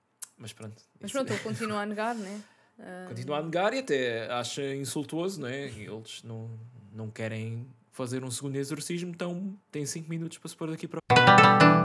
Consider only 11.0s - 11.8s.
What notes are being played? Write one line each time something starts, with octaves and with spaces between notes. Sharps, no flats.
B2
B4
G3
A4
G3
E3 D4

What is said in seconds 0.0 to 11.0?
mas pronto. Mas pronto, ele continua a negar, né? Ah, Continua a negar e até acha insultuoso, não é? Eles não, não querem fazer um segundo exorcismo, então têm 5 minutos para se pôr daqui para